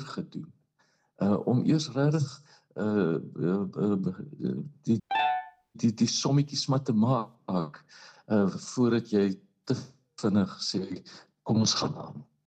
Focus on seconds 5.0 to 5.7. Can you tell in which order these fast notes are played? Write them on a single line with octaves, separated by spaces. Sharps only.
G5 A5 F#5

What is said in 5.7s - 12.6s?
die die sommetjies maar te maak uh voordat jy te vinnig sê kom ons gaan aan.